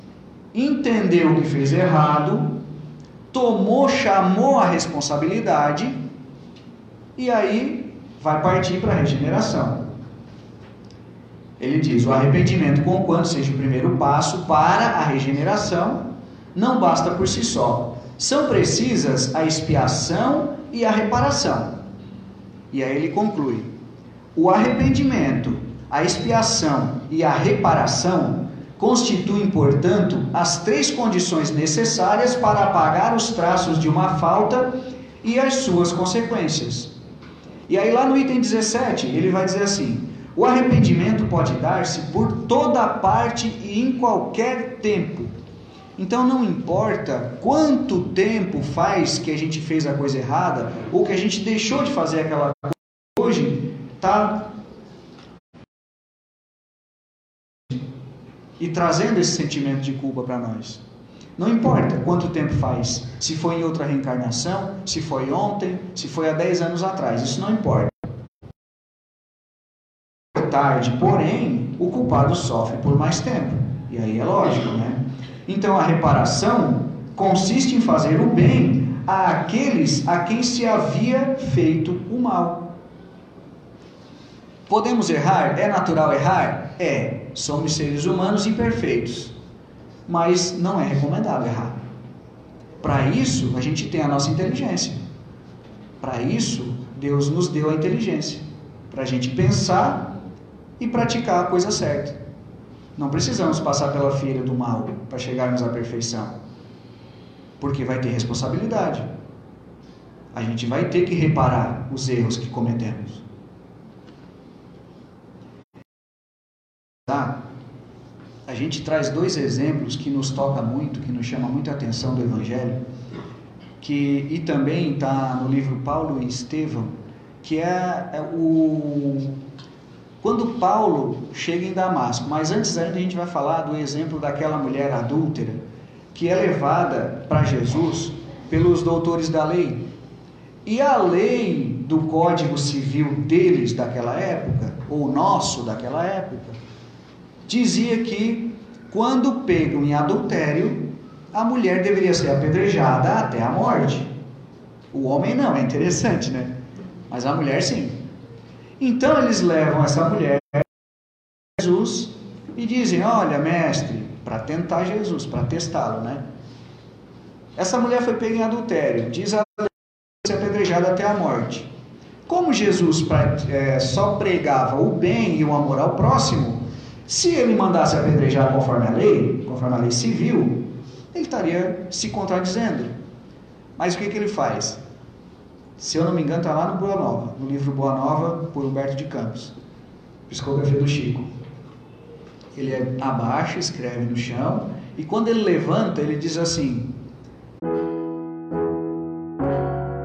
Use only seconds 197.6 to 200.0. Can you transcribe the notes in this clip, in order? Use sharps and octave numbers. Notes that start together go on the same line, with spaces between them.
E3 B3 G#4 B4
E3 B3 G#4 B4
C#2 C#3 F#3 C#4 F#4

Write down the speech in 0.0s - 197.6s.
entendeu que fez errado, tomou, chamou a responsabilidade e aí vai partir para a regeneração. Ele diz: o arrependimento, conquanto seja o primeiro passo para a regeneração, não basta por si só são precisas a expiação e a reparação. E aí ele conclui: o arrependimento, a expiação e a reparação constituem, portanto, as três condições necessárias para apagar os traços de uma falta e as suas consequências. E aí, lá no item 17, ele vai dizer assim: o arrependimento pode dar-se por toda parte e em qualquer tempo então não importa quanto tempo faz que a gente fez a coisa errada ou que a gente deixou de fazer aquela coisa, hoje está e trazendo esse sentimento de culpa para nós. Não importa quanto tempo faz, se foi em outra reencarnação, se foi ontem, se foi há 10 anos atrás, isso não importa. tarde, porém, o culpado sofre por mais tempo. E aí é lógico, né? Então a reparação consiste em fazer o bem àqueles a quem se havia feito o mal. Podemos errar? É natural errar? É. Somos seres humanos imperfeitos. Mas não é recomendável errar. Para isso, a gente tem a nossa inteligência. Para isso, Deus nos deu a inteligência. Para a gente pensar e praticar a coisa certa. Não precisamos passar pela feira do mal para chegarmos à perfeição. Porque vai ter responsabilidade. A gente vai ter que reparar os erros que cometemos. Tá? A gente traz dois exemplos que nos toca muito, que nos chama muita atenção do Evangelho, que e também está no livro Paulo e Estevão, que é, é o quando Paulo chega em Damasco, mas antes ainda a gente vai falar do exemplo daquela mulher adúltera que é levada para Jesus pelos doutores da lei. E a lei do Código Civil deles daquela época, ou nosso daquela época, dizia que quando pegam em adultério, a mulher deveria ser apedrejada até a morte. O homem não, é interessante, né? Mas a mulher sim. Então eles levam essa mulher a Jesus e dizem: Olha, mestre, para tentar Jesus, para testá-lo, né? Essa mulher foi pega em adultério, diz a ser apedrejada até a morte. Como Jesus é, só pregava o bem e o amor ao próximo, se ele mandasse apedrejar conforme a lei, conforme a lei civil, ele estaria se contradizendo. Mas o que, que ele faz? Se eu não me engano, está lá no Boa Nova, no livro Boa Nova, por Humberto de Campos, psicografia do Chico. Ele é, abaixa, escreve no chão, e quando ele levanta, ele diz assim: